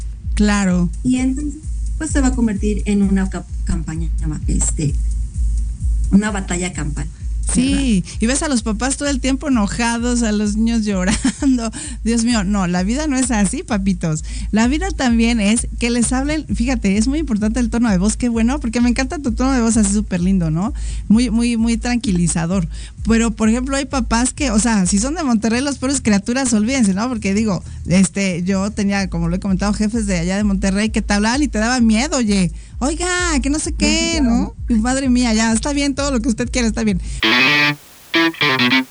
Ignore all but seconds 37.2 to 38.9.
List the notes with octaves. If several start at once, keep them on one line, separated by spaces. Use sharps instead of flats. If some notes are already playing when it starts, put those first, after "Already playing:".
A2
B2
C3
D3
E3
D3
C3
B2
C3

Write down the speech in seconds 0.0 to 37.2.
Claro. Y entonces, pues se va a convertir en una campaña, este, una batalla campal. Sí, y ves a los papás todo el tiempo enojados, a los niños llorando. Dios mío, no, la vida no es así, papitos. La vida también es que les hablen, fíjate, es muy importante el tono de voz, qué bueno, porque me encanta tu tono de voz así súper lindo, ¿no? Muy, muy, muy tranquilizador. Pero, por ejemplo, hay papás que, o sea, si son de Monterrey, los pobres criaturas, olvídense, ¿no? Porque digo, este, yo tenía, como lo he comentado, jefes de allá de Monterrey que te hablaban y te daban miedo, oye oiga, que no sé qué, ¿no? Madre mía, ya está bien todo lo que usted quiere, está bien.